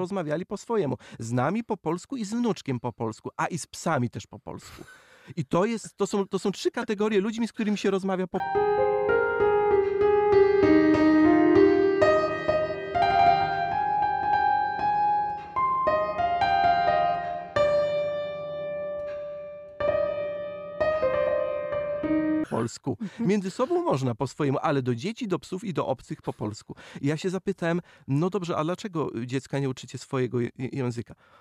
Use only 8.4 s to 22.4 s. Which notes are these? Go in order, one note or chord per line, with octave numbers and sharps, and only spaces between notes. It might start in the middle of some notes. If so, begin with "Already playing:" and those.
Already playing: G5 A#5
G#4
C5
A#4
G#4
G4
G#4
G4
D#4
D#4
F4
G4
D#5
D#5
F5
G5
F5
G5
F5
G5
G#5
G5
G#5
G5
G#5
C6
D#5
F5
G5
F5
D#5
D5
D5
D#5
D#5
C5
D5
D#5
D5
D#4